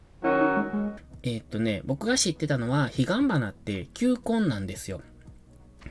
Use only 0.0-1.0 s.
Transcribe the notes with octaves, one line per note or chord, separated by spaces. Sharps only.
D#3 F#3 C#4 E4 F#4
D#4
G#3
G#3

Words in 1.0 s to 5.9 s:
えー、っとね、僕が知ってたのは、彼岸花って球根なんですよ。